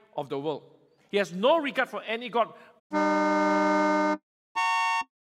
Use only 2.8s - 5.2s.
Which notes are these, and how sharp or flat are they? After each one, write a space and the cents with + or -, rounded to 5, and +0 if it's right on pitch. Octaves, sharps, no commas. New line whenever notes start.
G3 +0 D#4 -40
F#5 +0 A#5 -35 C#6 +0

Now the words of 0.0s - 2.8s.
of the world. He has no regard for any God,